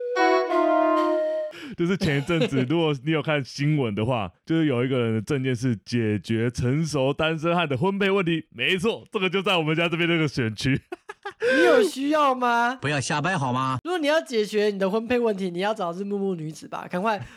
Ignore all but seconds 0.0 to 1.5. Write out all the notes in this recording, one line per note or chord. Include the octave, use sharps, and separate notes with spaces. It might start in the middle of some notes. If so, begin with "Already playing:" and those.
Already playing: B4
E4 F#4
D#4 F4 E5
D#5